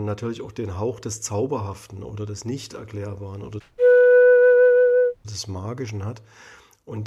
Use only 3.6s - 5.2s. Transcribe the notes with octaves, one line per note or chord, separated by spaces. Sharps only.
B4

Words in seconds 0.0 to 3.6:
natürlich auch den Hauch des Zauberhaften oder des Nicht-Erklärbaren oder